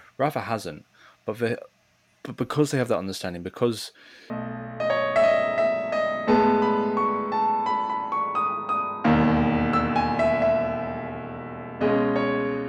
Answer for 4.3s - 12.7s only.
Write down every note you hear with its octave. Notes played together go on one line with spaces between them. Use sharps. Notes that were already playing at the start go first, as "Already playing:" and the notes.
Already playing: B1 B2 A3 D#5
D#5
C#5
E5
D#5
E5
D#5
A2 G#3 B3 A5
B5
C#6
A5
B5
B5
C#6
D#6
D#6
E1 D#2 D#3
E6
G#5
E5
E5
C#2 B2 G#3 C#4 D#5
C#5